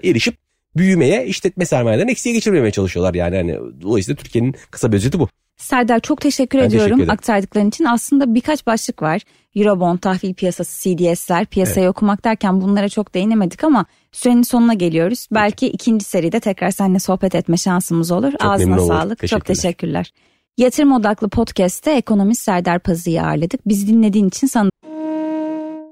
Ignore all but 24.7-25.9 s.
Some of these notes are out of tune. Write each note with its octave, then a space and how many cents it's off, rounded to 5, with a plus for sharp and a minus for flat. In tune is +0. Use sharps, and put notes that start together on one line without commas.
D#4 +10